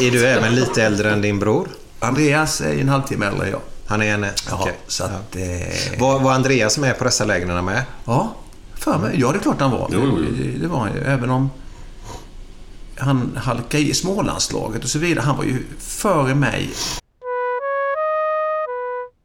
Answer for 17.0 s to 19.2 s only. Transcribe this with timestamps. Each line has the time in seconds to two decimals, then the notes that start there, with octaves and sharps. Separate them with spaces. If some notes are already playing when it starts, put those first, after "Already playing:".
17.24 B4
17.60 C#5
17.96 D#5
18.67 B4